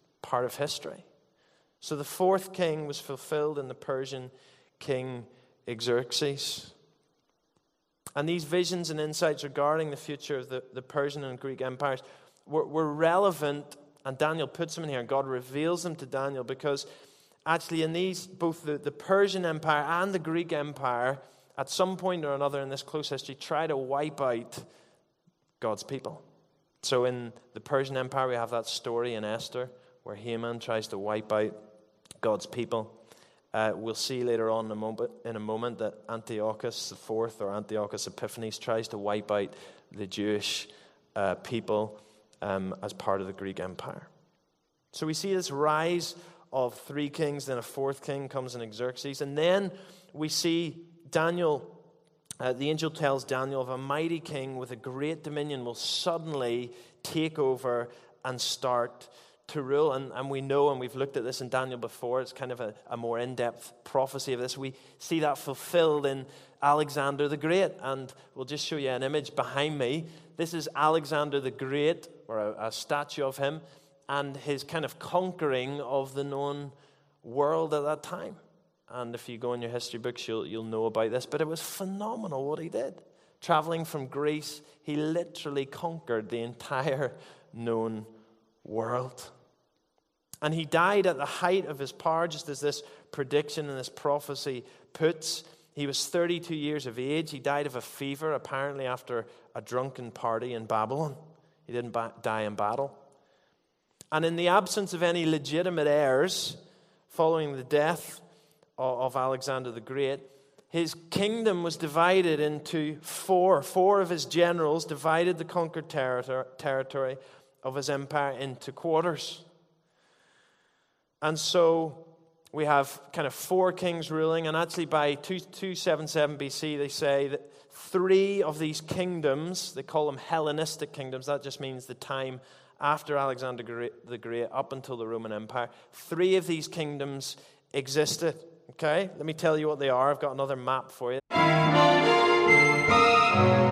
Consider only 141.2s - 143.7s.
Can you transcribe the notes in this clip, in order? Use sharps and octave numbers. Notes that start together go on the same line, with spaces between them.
D#3 E4 F5
C4 D4 F4 D5
F4 G#4 A#4 F5
D3 A4 C7
A#4 F5 D#6 E6
G#2 B2 F#3 G#3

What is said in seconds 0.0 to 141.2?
part of history. So the fourth king was fulfilled in the Persian king Xerxes. And these visions and insights regarding the future of the, the Persian and Greek empires were, were relevant, and Daniel puts them in here, and God reveals them to Daniel because actually, in these, both the, the Persian Empire and the Greek Empire, at some point or another in this close history, try to wipe out God's people. So, in the Persian Empire, we have that story in Esther where Haman tries to wipe out God's people. Uh, we'll see later on in a, moment, in a moment that Antiochus IV or Antiochus Epiphanes tries to wipe out the Jewish uh, people um, as part of the Greek Empire. So we see this rise of three kings, then a fourth king comes in Xerxes, and then we see Daniel. Uh, the angel tells Daniel of a mighty king with a great dominion will suddenly take over and start to rule. And, and we know, and we've looked at this in Daniel before, it's kind of a, a more in depth prophecy of this. We see that fulfilled in Alexander the Great. And we'll just show you an image behind me. This is Alexander the Great, or a, a statue of him, and his kind of conquering of the known world at that time. And if you go in your history books, you'll, you'll know about this. But it was phenomenal what he did. Traveling from Greece, he literally conquered the entire known world. And he died at the height of his power, just as this prediction and this prophecy puts. He was 32 years of age. He died of a fever, apparently, after a drunken party in Babylon. He didn't ba- die in battle. And in the absence of any legitimate heirs, following the death of, of Alexander the Great, his kingdom was divided into four. Four of his generals divided the conquered territory of his empire into quarters. And so we have kind of four kings ruling, and actually by 277 BC, they say that three of these kingdoms, they call them Hellenistic kingdoms, that just means the time after Alexander the Great up until the Roman Empire, three of these kingdoms existed. Okay, let me tell you what they are. I've got another map for you.